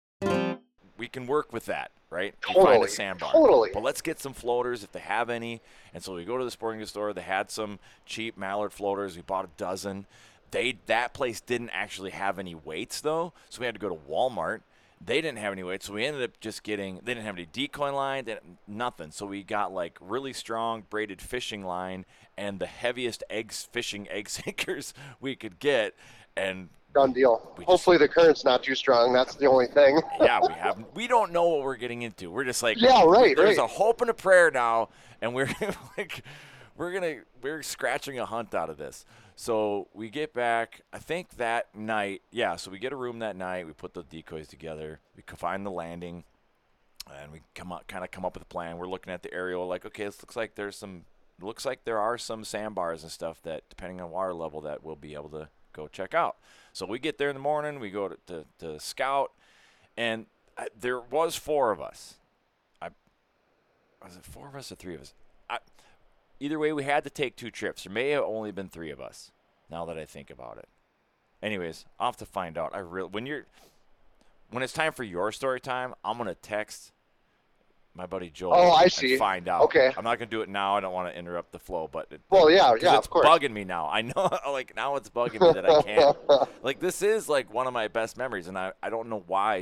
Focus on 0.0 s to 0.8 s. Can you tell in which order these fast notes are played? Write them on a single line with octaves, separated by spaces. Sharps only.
G3 F4 F3 C4